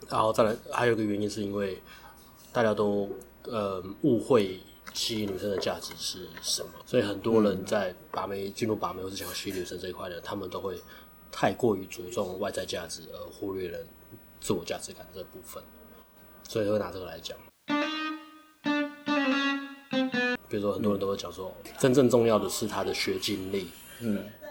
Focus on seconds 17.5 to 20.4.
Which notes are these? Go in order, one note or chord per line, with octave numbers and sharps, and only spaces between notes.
D4
D#4
D4
D4
C#4
C4
C#4
C4
B3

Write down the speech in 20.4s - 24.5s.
比如说，很多人都会讲说，嗯、真正重要的是他的学经历，嗯，